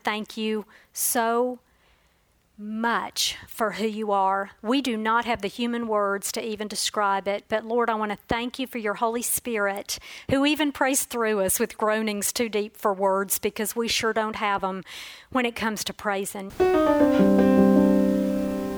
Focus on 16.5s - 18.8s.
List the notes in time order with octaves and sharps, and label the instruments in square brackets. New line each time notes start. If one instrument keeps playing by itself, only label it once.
[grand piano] F#4
D#4
D4
[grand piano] C4 [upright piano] D4
[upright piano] G3
[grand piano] C4 [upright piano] G4
[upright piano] G3
D4